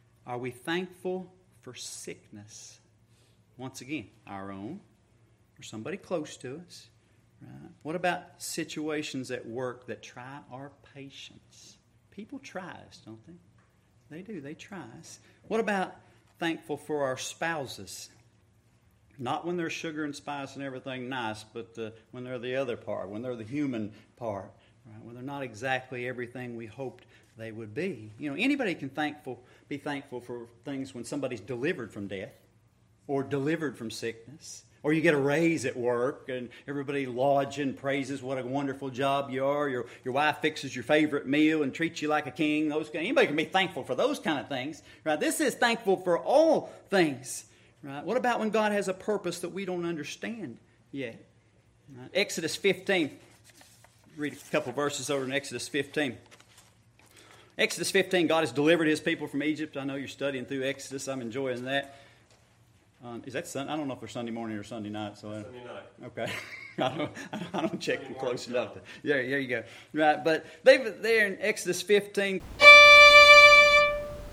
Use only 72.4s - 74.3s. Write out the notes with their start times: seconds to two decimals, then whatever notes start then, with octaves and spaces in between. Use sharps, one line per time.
72.61 D5 D6